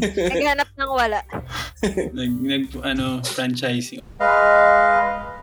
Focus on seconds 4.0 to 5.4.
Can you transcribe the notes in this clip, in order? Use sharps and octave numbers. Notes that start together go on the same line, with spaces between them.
G#3 B4 D#5 F5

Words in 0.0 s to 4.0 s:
Naghanap ng wala. nag, nag, ano, franchising.